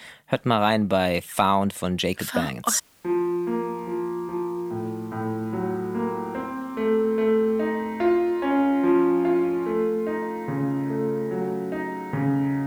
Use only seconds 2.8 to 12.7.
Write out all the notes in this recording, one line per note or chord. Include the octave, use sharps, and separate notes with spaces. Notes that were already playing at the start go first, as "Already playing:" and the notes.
F3
A#3
F3
F3
A2
A2
F#3
A#3
C4
A3
A3
D#4
F4
C#4
F3
F4
A3
D#4
C#3
A3
F#3
D#4
C#3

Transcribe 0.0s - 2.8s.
hört mal rein bei Found von Jacob Oh, Banks.